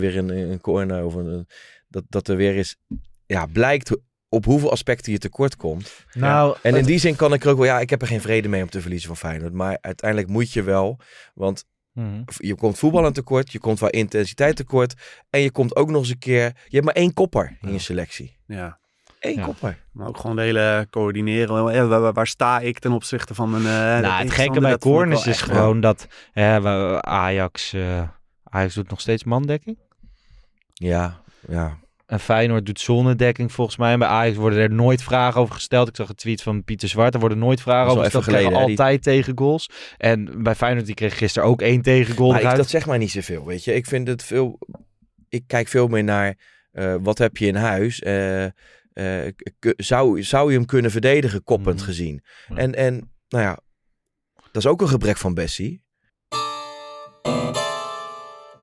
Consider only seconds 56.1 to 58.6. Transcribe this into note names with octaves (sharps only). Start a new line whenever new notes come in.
D4 A4 G#5 A#5
D#2 B2 D3 E3 B3
G#4 A4 C5 D5 E5 A5